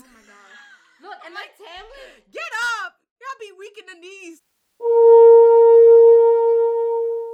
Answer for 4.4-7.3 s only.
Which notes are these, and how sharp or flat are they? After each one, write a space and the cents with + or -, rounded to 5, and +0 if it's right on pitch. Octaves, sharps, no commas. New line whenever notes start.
A#4 -15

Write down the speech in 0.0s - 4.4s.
Oh my god. Look, and like Tamlin, Get up! Y'all be weak in the knees.